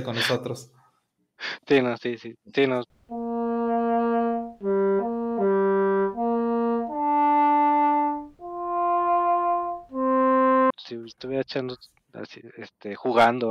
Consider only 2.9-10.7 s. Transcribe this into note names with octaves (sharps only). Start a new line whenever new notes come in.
A#3
G3
A#3
G3
A#3
D4
F4
C4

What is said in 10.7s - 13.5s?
si estuviera echando así, este, jugando